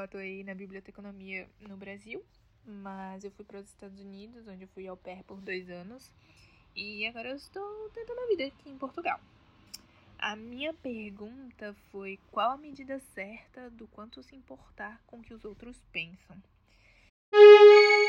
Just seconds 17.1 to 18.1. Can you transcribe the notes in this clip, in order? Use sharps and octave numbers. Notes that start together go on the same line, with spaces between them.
G#4
C#7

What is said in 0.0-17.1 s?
atuei na biblioteconomia no Brasil mas eu fui para os Estados Unidos, onde eu fui ao pé por dois anos. E agora eu estou tentando a vida aqui em Portugal. A minha pergunta foi qual a medida certa do quanto se importar com o que os outros pensam.